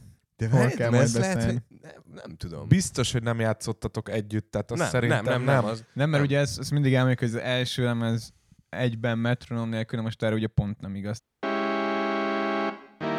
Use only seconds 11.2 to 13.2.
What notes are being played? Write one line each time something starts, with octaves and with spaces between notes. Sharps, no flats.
G#3 C#4 E4 G4
D#3 G3 A#3 E4